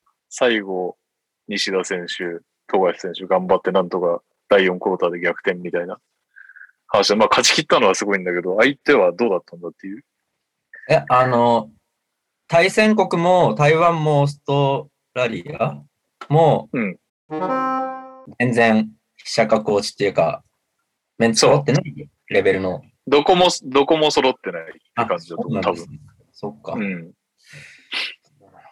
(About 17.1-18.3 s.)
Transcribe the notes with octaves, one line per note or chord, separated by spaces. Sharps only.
D#3
F#3
C4